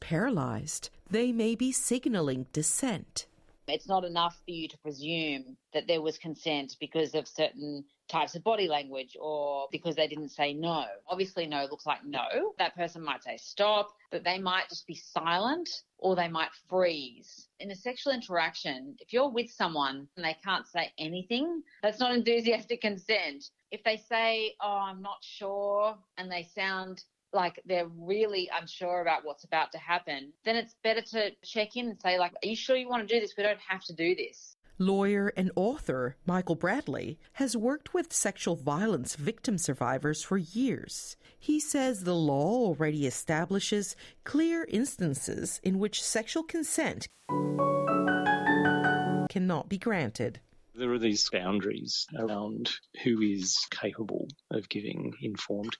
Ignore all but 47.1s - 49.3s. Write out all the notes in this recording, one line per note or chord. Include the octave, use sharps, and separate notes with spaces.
D2 D3 F#3 B4 B5
C#5 C#6
D2 D3 F#3 E5 E6
F#5 F#6
G#5 G#6
D2 D3 F#3 A5 A6
F#5 F#6
F#5 F#6
D3 F#3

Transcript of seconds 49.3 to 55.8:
cannot be granted. There are these boundaries around who is capable of giving informed